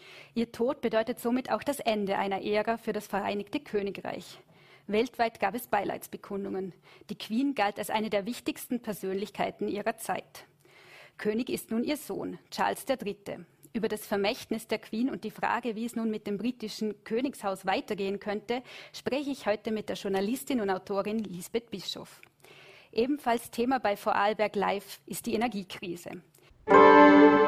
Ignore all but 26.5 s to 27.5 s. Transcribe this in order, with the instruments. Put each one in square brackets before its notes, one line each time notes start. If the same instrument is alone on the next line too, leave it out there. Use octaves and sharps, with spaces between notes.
[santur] G3 C5 [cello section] D4 A4